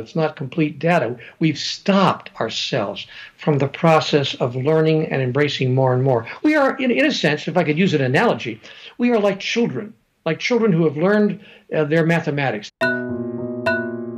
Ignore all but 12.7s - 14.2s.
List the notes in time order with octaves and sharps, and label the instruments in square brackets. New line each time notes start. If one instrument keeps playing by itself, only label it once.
[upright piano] B2 [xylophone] E5 B5 F#6
[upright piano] A#2
B2
[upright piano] A#2 [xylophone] E5 B5 F#6